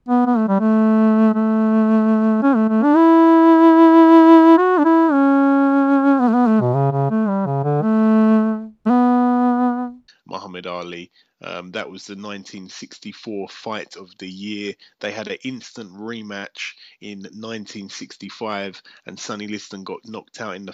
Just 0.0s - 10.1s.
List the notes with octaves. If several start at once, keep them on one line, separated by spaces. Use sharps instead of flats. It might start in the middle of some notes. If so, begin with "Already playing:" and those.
B3
B3
A3
G3
A3
A3
C#4
A3
A3
D4
E4
F#4
D4
E4
C#4
B3
A3
B3
A3
B2
C#3
C#3
A3
G3
C#3
D3
A3
A3
B3